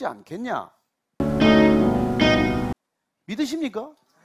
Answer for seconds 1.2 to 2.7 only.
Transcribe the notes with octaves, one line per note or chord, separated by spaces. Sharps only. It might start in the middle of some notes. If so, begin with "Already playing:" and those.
Already playing: D2 D3 F#3 A3 C#4
D2 D3 F#3 A3 C#4 D#4
C2 A#2 F#3 B3
C2 A#2 F#3 B3 D#4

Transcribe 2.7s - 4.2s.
믿으십니까?